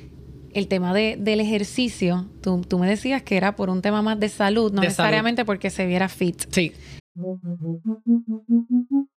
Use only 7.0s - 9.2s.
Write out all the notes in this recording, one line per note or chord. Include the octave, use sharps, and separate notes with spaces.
F3
F#3
F3
D#3
E3
A3
A#3
A3
A#3
B3
C#4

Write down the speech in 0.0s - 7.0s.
El tema de, del ejercicio, tú, tú me decías que era por un tema más de salud, no De necesariamente porque se viera fit. Sí.